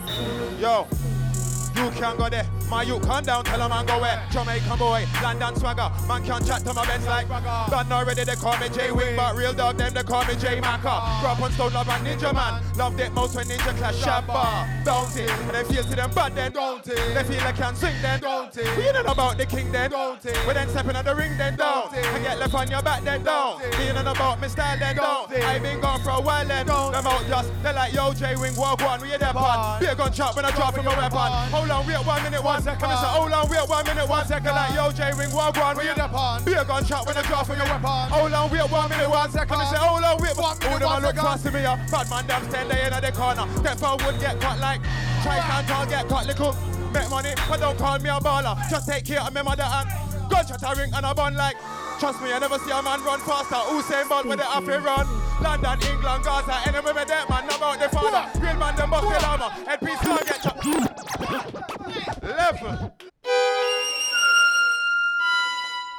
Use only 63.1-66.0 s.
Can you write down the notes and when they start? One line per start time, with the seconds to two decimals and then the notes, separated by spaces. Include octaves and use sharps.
63.25 G#4 B4 G5
63.65 F7
64.14 F6
65.22 B5